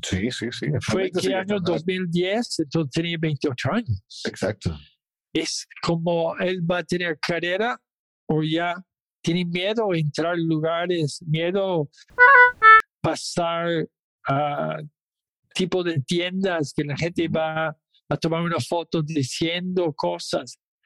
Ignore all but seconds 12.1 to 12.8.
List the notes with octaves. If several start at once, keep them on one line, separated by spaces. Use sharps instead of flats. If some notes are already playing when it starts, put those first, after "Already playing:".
B4
C#5
B4
A4